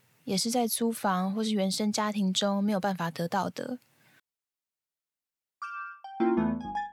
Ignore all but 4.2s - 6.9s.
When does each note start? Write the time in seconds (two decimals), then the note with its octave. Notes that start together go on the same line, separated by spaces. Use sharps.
5.62 D6 F6 G6 E7
6.04 G5
6.20 A#3 C4 C#4 E4 F4 G5
6.37 E2 E3 A3 B3
6.61 G1 G#5
6.75 G#5 A6